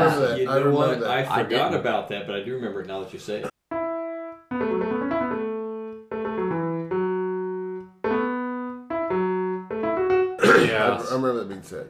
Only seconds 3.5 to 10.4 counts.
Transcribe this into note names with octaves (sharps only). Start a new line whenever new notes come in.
E4
B3
A3
F#3
A3
B3
C#4
E4
B3
A3
A3
A3
F#3
E3
F#3
A3
B3
E4
F#3
A3
E4
F#4
F#4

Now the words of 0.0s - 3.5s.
remember that. You I know remember what? that. I I forgot didn't. about that, but I do remember it now that you say it.